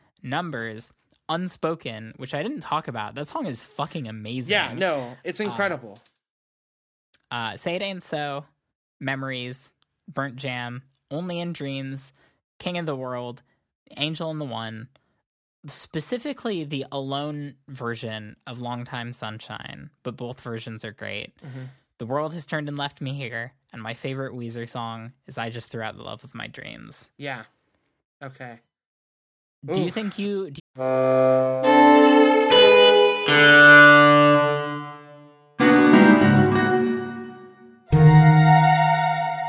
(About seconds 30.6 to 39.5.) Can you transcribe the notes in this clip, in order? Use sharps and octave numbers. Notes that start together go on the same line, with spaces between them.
C3
C4 D4 A4
G#3 G#4 B4
D3
A#3 B3 D4 F4 F#4
G3 G#3 D#4 E4 G4
C#2 G#2 F#4
A#3 F#4
D3 D#3 F5 F#5 A#5